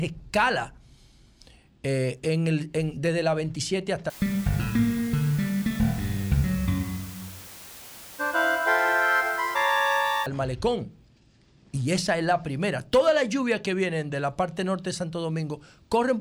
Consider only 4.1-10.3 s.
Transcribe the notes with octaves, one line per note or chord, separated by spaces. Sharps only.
G3
G1
A2
A#3
D3
G3
A3
D#1
G2
C#2
F#3
F#2
D4 C5
E4 C5 F5 F#6
F4 A4 C5 E5 G5 C6
B5 C6
C#5 A5 A#5 D6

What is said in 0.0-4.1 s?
escalas, eh, en el- desde la 27 hasta